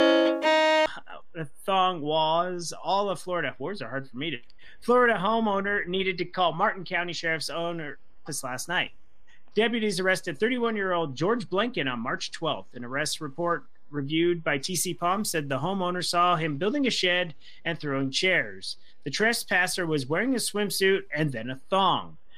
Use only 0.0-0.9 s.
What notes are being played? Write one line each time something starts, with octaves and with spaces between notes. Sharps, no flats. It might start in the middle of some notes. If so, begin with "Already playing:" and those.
Already playing: C#4 E4 C5 D#5
D#4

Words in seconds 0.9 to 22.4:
a thong was all of Florida. Words are hard for me to. Florida homeowner needed to call Martin County Sheriff's owner this last night. Deputies arrested 31 year old George Blanken on March 12th. An arrest report reviewed by TC Palm said the homeowner saw him building a shed and throwing chairs. The trespasser was wearing a swimsuit and then a thong.